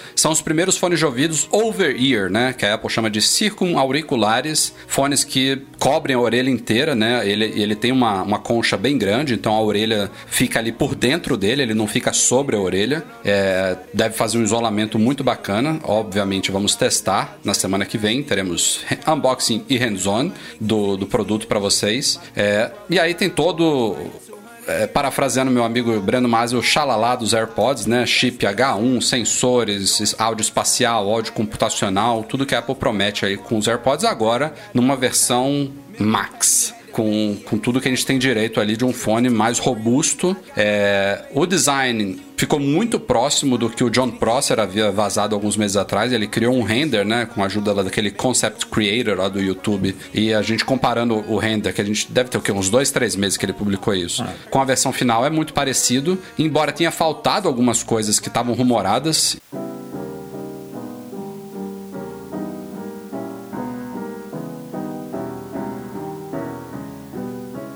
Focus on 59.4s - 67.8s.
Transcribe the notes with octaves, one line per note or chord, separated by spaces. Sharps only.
C#3 G3 B3 E4
D#2 C#3 G3 A#3
C#3 G3 A#3 D#4
A#2 G#3 B3 D#4
G#2 D#3 G3
G2 G3 A#3
E2 C#3 G3 A#3 C#4
G2 E3 G3 B3 D#4
G#2 G3 A#3
A#2 G3 C#4 E4
C#2 B2 G#3 B3
G#2 G3 A#3
C#3 E3 G#3 B3
G2 D#3 G3 B3 D#4
E2 B2 G3 C#4 E4
C#2 B2 G3 C#4 E4
G2 D#3 G3
E2 B2 A#3 C#4 E4
E2 C#3 G#3
B2 G3 B3
C#3 G#3 C#4 E4